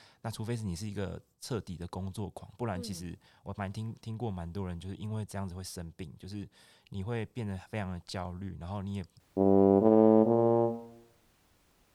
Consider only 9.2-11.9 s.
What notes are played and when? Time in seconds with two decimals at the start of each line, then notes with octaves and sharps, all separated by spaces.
9.37 G2
9.81 A2
10.26 A#2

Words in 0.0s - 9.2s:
那除非是你是一个彻底的工作狂，不然其实我蛮听听过蛮多人就是因为这样子会生病，就是你会变得非常的焦虑，然后你也